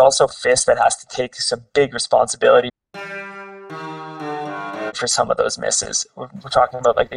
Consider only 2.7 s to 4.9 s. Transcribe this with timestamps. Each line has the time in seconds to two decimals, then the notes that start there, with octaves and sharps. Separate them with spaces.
2.94 G3
3.70 D#3
4.20 D3
4.45 G2
4.73 G#2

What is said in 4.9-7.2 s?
for some of those misses. We're, we're talking about like the